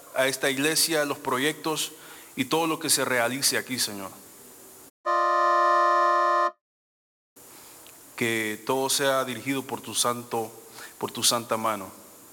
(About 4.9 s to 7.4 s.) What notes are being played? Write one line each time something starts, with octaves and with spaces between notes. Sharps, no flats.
F4 D5 D#5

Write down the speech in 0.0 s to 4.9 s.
a esta iglesia, los proyectos y todo lo que se realice aquí, Señor.